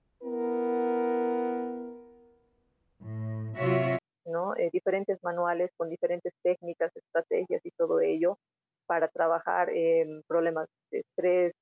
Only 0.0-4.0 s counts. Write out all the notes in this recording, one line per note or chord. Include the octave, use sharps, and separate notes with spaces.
B3 E4 A#4
A2
C3 F#3 F4 F#4 C#5 E5